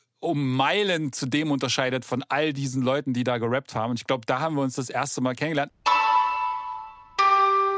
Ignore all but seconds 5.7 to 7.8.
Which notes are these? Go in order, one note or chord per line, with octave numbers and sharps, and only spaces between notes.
A5 B5 C#6 E6
G4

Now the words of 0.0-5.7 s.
um Meilen zu dem unterscheidet von all diesen Leuten, die da gerappt haben. Und ich glaube, da haben wir uns das erste Mal kennengelernt.